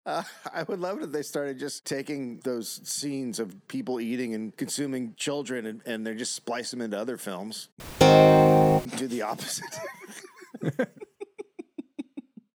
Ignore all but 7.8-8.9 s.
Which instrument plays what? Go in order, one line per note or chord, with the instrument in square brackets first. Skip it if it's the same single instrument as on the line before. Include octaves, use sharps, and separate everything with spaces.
[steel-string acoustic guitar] G#2 D#3 C4 F#4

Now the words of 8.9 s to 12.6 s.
Do the opposite.